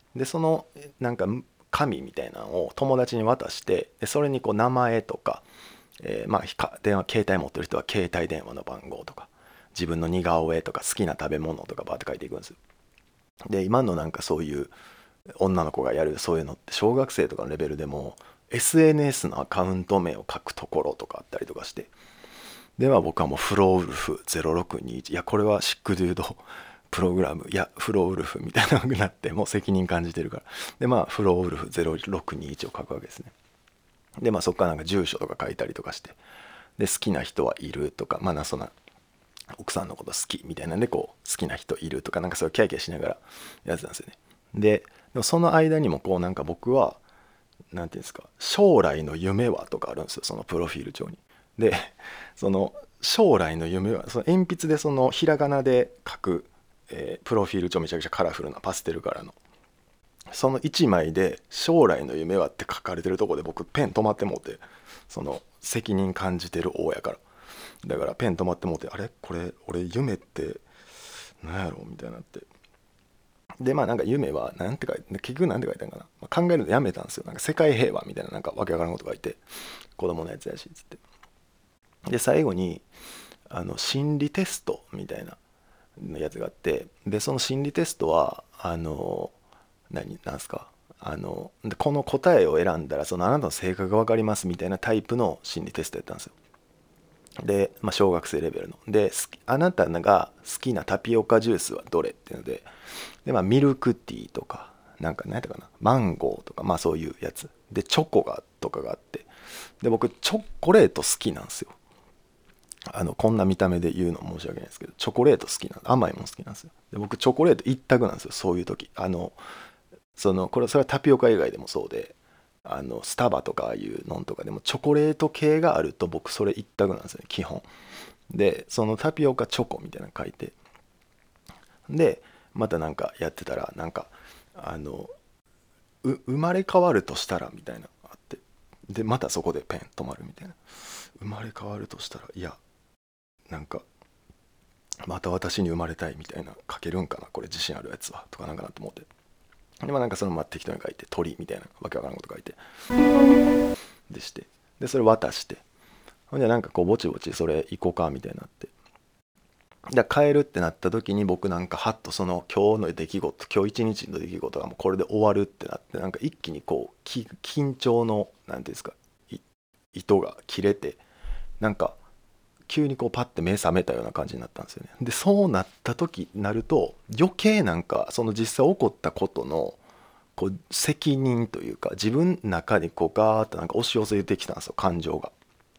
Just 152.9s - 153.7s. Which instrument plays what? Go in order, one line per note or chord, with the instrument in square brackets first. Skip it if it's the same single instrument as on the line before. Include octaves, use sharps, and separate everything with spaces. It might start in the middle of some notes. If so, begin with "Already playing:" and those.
Already playing: [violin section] B3 B4
[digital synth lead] D4
C#4
D4
D4